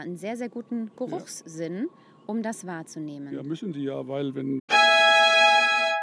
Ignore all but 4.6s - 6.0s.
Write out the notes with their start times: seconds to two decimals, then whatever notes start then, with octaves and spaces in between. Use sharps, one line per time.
4.71 E5 G#5